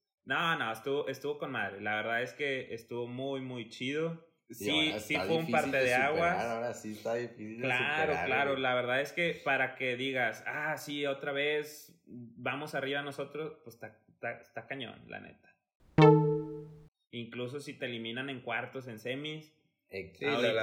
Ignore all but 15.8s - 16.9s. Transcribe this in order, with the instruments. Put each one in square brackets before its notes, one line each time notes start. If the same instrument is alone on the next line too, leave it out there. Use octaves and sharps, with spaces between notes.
[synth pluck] D#3 A4